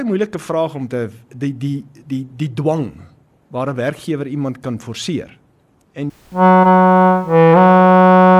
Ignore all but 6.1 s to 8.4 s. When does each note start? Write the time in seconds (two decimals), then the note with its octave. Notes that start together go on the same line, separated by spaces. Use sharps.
6.34 F#3
6.65 F#3
7.26 E3
7.56 F#3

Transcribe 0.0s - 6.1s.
moeilike vraag om te die die die die dwang waar 'n werkgewer iemand kan forceer. En